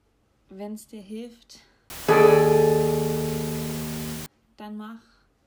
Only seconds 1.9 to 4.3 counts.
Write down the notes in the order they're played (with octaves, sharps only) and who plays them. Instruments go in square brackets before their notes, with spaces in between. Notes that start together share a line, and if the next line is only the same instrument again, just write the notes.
[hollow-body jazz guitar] D#2 [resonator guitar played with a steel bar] G#4 A4 D5